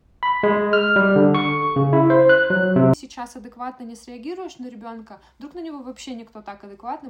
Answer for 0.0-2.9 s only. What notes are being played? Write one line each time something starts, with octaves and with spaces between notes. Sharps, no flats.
B5
G#3
F6
G3
D3
C#6
C#3
E4
C5
F#6
F#3
C3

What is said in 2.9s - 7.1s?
сейчас адекватно не среагируешь на ребенка, вдруг на него вообще никто так адекватно